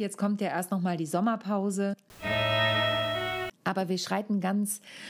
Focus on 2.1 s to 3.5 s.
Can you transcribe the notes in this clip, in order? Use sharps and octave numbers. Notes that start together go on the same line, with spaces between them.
A2 D#4 E5
F#4